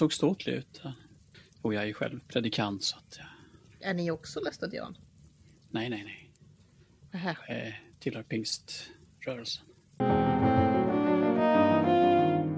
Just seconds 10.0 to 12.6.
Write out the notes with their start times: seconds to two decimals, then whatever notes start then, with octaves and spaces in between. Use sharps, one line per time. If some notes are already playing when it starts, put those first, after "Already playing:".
Already playing: B2 G#3 C4
10.10 E2
10.26 C3
10.42 A2 C4
10.57 A2
10.74 F#3
10.89 D4 F#4
11.06 F#3
11.23 A#3
11.38 A#3 D#4
11.55 G2
11.70 E3
11.86 C4 F4
12.02 G2
12.18 D#3